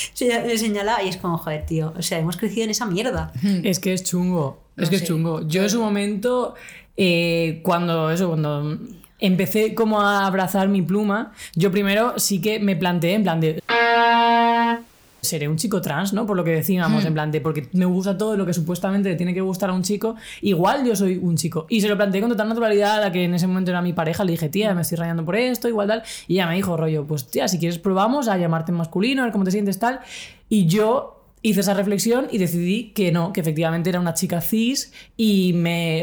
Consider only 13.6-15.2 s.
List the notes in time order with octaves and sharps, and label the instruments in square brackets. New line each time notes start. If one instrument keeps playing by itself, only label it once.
[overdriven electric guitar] A#3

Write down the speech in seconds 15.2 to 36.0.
seré un chico trans, ¿no? Por lo que decíamos, en plan de, porque me gusta todo lo que supuestamente le tiene que gustar a un chico, igual yo soy un chico. Y se lo planteé con total naturalidad a la que en ese momento era mi pareja, le dije, tía, me estoy rayando por esto, igual tal. Y ella me dijo, rollo, pues tía, si quieres probamos a llamarte en masculino, a ver cómo te sientes tal. Y yo hice esa reflexión y decidí que no, que efectivamente era una chica cis y me,